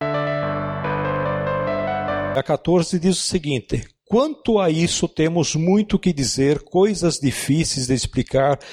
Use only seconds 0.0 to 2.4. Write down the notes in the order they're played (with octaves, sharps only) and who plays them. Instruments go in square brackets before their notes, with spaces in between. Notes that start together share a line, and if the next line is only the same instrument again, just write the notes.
[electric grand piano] D3 E5
D5
E5
G1
G1 B4
C5
G1 D5
C5
G1 E5
E5
F#5
G1 D5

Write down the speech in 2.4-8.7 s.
a 14 diz o seguinte: Quanto a isso, temos muito que dizer, coisas difíceis de explicar,